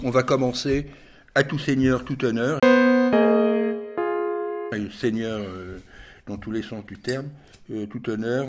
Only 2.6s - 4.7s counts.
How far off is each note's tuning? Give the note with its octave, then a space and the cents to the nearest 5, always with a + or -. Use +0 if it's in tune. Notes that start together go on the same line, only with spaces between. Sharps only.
B3 +0 C5 +0
A#3 -35 G#4 +0 D#5 +0
F4 +0 G#4 +0